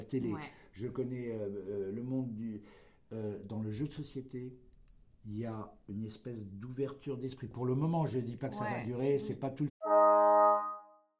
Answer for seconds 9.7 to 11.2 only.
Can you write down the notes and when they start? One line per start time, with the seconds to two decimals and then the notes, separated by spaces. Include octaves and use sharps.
9.83 G#3 D#4 G#4 D#5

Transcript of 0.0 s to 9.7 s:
télé, Ouais. je connais euh, le monde du. euh, dans le jeu de société, il y a une espèce d'ouverture d'esprit. Pour le moment, je ne dis pas que ça va durer, c'est pas tout le